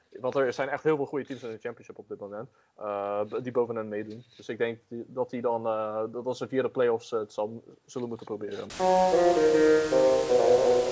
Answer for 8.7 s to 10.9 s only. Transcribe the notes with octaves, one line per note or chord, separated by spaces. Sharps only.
F#3
E3
F3
D#3
D#3
C3
B2
A#2
B2
C3
B2